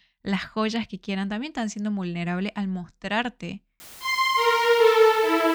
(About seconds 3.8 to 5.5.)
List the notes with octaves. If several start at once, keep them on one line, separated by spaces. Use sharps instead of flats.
C6
A#4
A4
E4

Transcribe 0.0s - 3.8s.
las joyas que quieran, también están siendo vulnerables al mostrarte